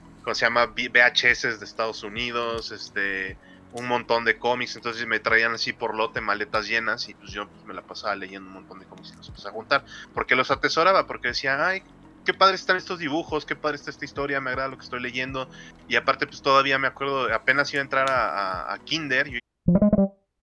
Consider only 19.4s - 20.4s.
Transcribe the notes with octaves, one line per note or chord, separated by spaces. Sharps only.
F3
G3
G#3
G#3
G3